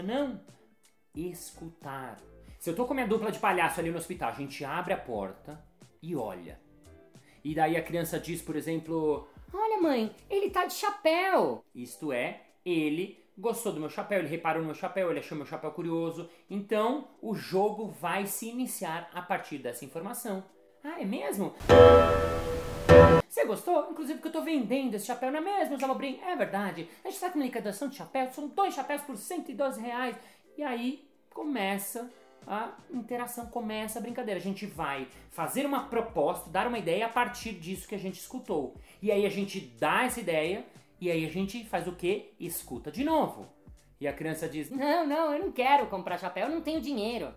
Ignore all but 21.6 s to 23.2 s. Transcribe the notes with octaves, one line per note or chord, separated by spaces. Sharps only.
E2 E3
E2 E3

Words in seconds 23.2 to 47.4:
Você gostou? Inclusive que eu tô vendendo esse chapéu, não é mesmo, Zabobrim? É verdade. A gente tá com liquidação de chapéu, são dois chapéus por 112 reais. E aí começa a interação, começa a brincadeira. A gente vai fazer uma proposta, dar uma ideia a partir disso que a gente escutou. E aí a gente dá essa ideia e aí a gente faz o quê? Escuta de novo. E a criança diz: Não, não, eu não quero comprar chapéu, eu não tenho dinheiro.